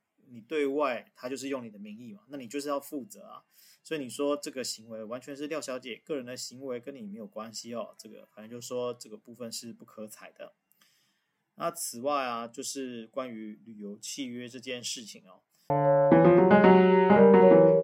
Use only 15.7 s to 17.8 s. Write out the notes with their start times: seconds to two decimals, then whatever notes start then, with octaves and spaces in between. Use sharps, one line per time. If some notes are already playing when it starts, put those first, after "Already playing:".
Already playing: D3 C#5 F5 A5
15.85 C#5
16.11 E3 C#5
16.24 F3
16.38 F#3 G4
16.51 G#3
16.64 F#3 G4
16.90 G4
17.10 G#3
17.16 G3 A#4
17.34 F#3
17.42 C#5
17.51 E3